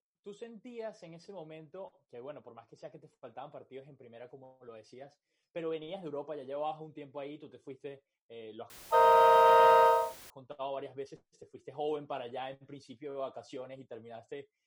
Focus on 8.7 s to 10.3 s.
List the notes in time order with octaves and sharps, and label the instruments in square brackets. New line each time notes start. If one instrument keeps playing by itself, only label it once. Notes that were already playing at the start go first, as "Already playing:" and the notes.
[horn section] A#4 C5 D#5 E5 A#5